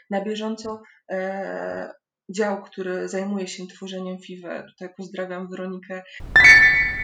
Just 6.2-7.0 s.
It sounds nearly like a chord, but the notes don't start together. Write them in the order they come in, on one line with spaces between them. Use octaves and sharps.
A6 B6 C#7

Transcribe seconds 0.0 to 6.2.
Na bieżąco e, dział, który zajmuje się tworzeniem FIWE, tutaj pozdrawiam Weronikę